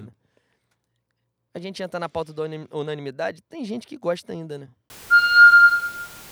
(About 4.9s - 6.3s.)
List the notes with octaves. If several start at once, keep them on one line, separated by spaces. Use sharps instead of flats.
F6